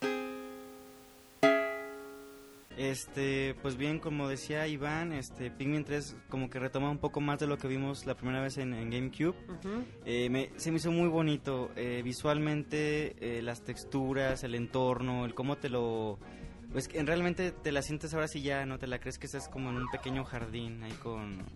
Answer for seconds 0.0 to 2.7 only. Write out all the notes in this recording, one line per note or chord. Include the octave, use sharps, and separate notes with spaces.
C4 G#4
C#4 G#4 E5 G5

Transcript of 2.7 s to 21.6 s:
Este, pues bien, como decía Iván, este Pikmin 3 como que retoma un poco más de lo que vimos la primera vez en, en GameCube. Eh, me- se me hizo muy bonito eh, visualmente, eh, las texturas, el entorno, el cómo te lo... Pues que realmente te la sientes ahora sí ya, no te la crees que estás como en un pequeño jardín ahí con